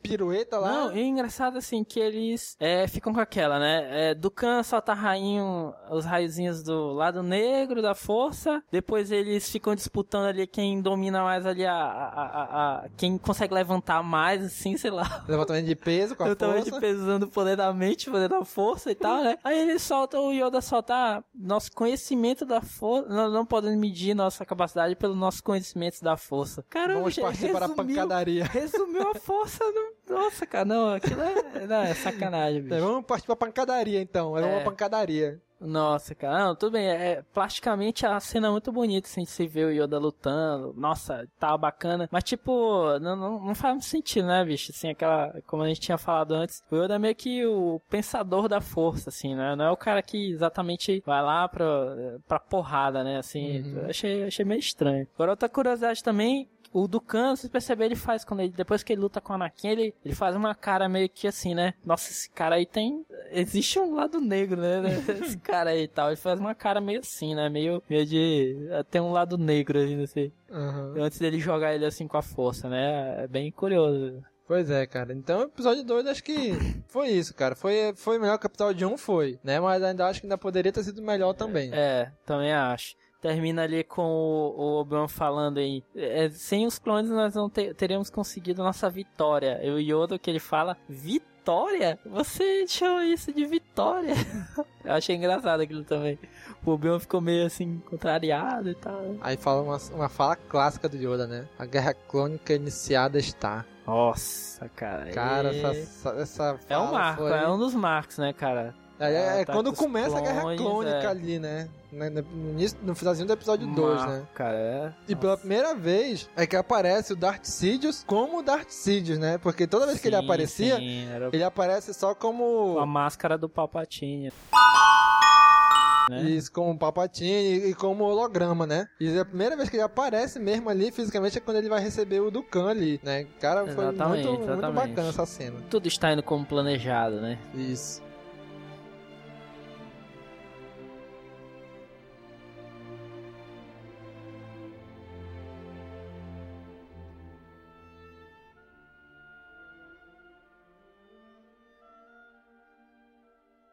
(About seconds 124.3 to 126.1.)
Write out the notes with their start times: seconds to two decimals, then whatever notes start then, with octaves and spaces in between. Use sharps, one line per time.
124.53 A5 B5 D#6 F#6
124.74 A5 C6 C#6
125.22 D6 A#6 D#7
125.71 E6 F#7